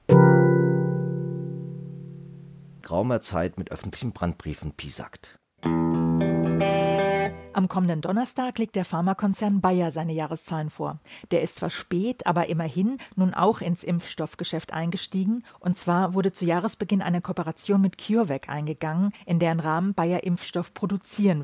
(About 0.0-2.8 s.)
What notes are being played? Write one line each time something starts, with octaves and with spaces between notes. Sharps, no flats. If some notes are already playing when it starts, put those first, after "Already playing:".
C#3 F3 G4 A#4 B4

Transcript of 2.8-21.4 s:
geraumer Zeit mit öffentlichen Brandbriefen piesackt. Am kommenden Donnerstag legt der Pharmakonzern Bayer seine Jahreszahlen vor. Der ist zwar spät, aber immerhin nun auch ins Impfstoffgeschäft eingestiegen. Und zwar wurde zu Jahresbeginn eine Kooperation mit CureVac eingegangen, in deren Rahmen Bayer Impfstoff produzieren